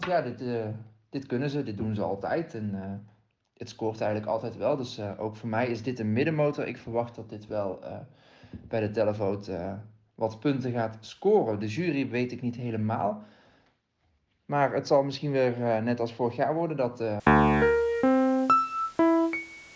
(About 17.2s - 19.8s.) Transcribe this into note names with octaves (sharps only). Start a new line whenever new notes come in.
D2
A#4
C4
E6
E4
C#7